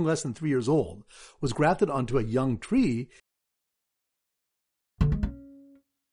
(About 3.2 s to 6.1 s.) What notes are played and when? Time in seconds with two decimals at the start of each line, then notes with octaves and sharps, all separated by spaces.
5.01 D3
5.12 G#3
5.23 C#4